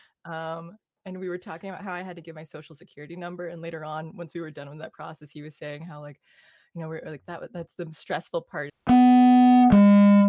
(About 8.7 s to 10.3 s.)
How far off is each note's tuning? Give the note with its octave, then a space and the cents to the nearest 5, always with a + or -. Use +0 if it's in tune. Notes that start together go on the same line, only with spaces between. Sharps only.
B3 +20
G#3 -40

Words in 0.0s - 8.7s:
Um, and we were talking about how I had to give my social security number. And later on, once we were done with that process, he was saying how like, you know, we're like that. That's the stressful part.